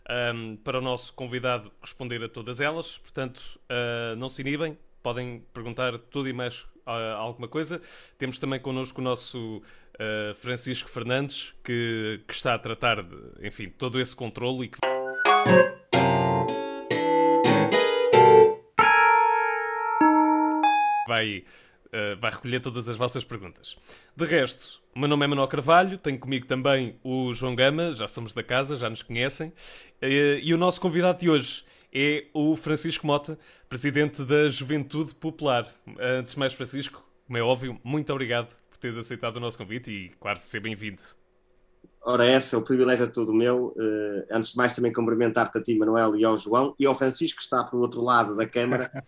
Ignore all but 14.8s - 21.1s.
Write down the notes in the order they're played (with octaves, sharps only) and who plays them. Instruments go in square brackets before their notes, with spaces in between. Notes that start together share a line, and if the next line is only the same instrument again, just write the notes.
[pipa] C3
[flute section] F#6
[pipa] G#3 G#4 C#6 [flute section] F#5
[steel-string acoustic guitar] C#3 F#3 [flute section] C5 C#5
[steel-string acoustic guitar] F#2 A2 C3 F4 A#5
C#4
E3 D4
E2 A2 D#3 E3 G#3 C#4
G#4 A#4 B4 D#5 G#5
G2 B2 D3 G4 A4 A#4
[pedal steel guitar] A4 A#4 G#5
[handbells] D#4
G#5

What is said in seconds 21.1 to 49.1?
vai uh, vai recolher todas as vossas perguntas. De resto, o meu nome é Manuel Carvalho, tenho comigo também o João Gama, já somos da casa, já nos conhecem, uh, e o nosso convidado de hoje é o Francisco Mota, presidente da Juventude Popular. Antes de mais, Francisco, como é óbvio, muito obrigado por teres aceitado o nosso convite e, claro, ser bem-vindo. Ora, essa, o privilégio é todo meu. Uh, antes de mais, também cumprimentar-te a ti, Manuel, e ao João, e ao Francisco, que está para o outro lado da Câmara,